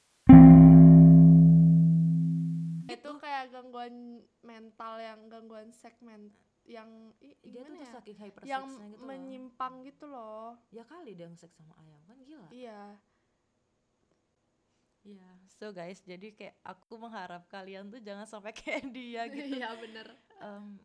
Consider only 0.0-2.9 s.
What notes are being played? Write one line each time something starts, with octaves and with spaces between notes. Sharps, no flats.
E3 C4